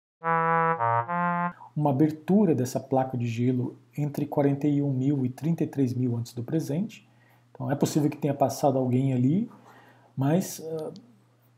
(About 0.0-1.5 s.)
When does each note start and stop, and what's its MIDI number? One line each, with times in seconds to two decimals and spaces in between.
0.23 0.71 52
0.78 1.00 46
1.08 1.47 53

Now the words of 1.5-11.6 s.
uma abertura dessa placa de gelo entre 41 mil e 33 mil antes do presente. Então é possível que tenha passado alguém ali, mas uh,